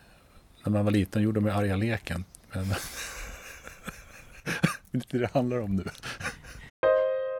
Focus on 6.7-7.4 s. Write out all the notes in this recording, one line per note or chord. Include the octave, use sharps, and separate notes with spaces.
C5 D#5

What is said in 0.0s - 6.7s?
när man var liten gjorde man arga leken. Men det är inte det det handlar om nu.